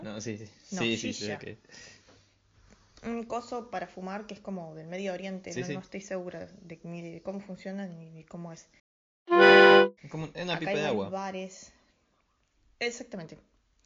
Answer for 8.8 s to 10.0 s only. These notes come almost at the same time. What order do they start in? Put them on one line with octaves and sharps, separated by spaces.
F4 G3 B4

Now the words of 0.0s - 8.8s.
Ah, no, sí, sí. No, sí, sí, Un coso para fumar que es como del Medio Oriente. Sí, no, sí. no estoy segura de, ni de cómo funciona ni de cómo es.